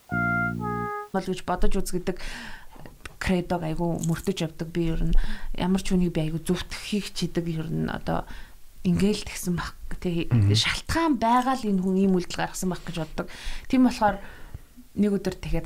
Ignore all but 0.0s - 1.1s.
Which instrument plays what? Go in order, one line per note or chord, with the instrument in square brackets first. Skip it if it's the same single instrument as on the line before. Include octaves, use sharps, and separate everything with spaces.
[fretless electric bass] A#1 [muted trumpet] F5
[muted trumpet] G#4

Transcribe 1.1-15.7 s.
бол гэж бодож үз гэдэг кредог айгу мөрдөж явдаг би ер нь ямар ч хүнийг би айгу зүвтгэхийг чидэг ер нь одоо ингээл тэгсэн баг тэг шалтгаан байгаа л энэ хүн ийм үйлдэл гаргасан баг гэж боддог. Тийм болохоор нэг өдөр тэгэхэд